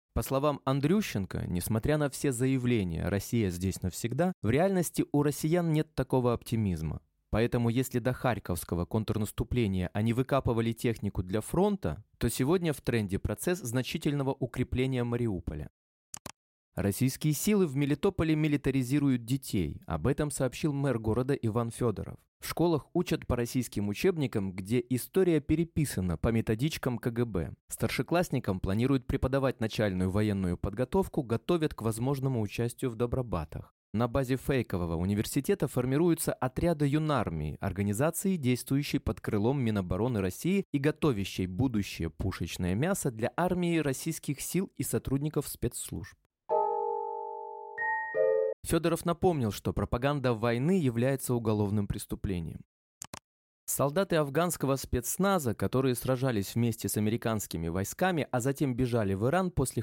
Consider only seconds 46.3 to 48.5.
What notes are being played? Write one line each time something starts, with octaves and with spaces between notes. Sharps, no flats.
G#4 A#4 D#5 G#5 A5
A5 A#6
A4 C5 C#5 D#5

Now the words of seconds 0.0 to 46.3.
По словам Андрющенко, несмотря на все заявления «Россия здесь навсегда», в реальности у россиян нет такого оптимизма. Поэтому если до Харьковского контрнаступления они выкапывали технику для фронта, то сегодня в тренде процесс значительного укрепления Мариуполя. Российские силы в Мелитополе милитаризируют детей. Об этом сообщил мэр города Иван Федоров. В школах учат по российским учебникам, где история переписана по методичкам КГБ. Старшеклассникам планируют преподавать начальную военную подготовку, готовят к возможному участию в добробатах. На базе фейкового университета формируются отряды юнармии, организации, действующей под крылом Минобороны России и готовящей будущее пушечное мясо для армии российских сил и сотрудников спецслужб.